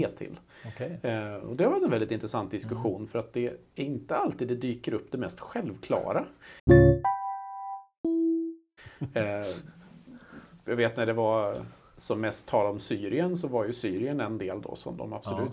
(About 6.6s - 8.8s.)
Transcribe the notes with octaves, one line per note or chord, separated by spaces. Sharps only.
D2 A2 C#3 F4 C#5 A6
G5 B5
E4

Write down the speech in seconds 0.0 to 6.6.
ge till. Okay. Eh, och det har varit en väldigt intressant diskussion mm. för att det är inte alltid det dyker upp det mest självklara.